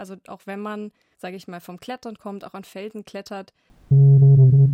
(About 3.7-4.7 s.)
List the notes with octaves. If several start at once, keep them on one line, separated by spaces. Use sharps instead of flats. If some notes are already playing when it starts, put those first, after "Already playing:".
C#3
C#3
C3
C#3